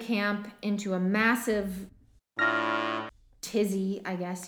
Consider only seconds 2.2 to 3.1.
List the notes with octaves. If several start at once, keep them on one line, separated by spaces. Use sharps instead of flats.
A2 D4 E4 F4 F6 A#6